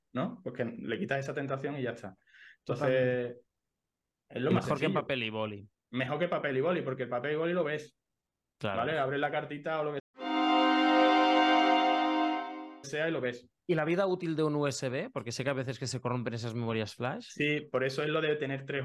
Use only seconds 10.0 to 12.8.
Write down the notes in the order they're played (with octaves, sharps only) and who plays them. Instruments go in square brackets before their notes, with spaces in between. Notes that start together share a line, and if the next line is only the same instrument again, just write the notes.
[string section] C4 D#4 G4 C5 F5 F#5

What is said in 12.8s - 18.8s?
sea y lo ves. ¿Y la vida útil de un USB? Porque sé que a veces que se corrompen esas memorias flash. Sí, por eso es lo de tener tres